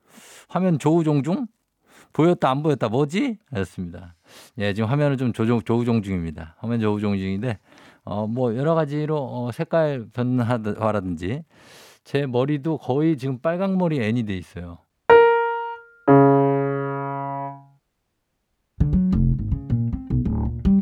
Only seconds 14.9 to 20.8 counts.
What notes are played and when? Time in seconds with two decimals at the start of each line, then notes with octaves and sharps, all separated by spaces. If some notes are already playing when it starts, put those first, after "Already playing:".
15.10 A#4
16.08 C#3
18.80 D3
18.93 F#3
19.12 F1
19.39 G#1
19.52 C#3
19.70 A#2
19.93 C4
20.10 B1
20.25 D1
20.45 A#2
20.65 G3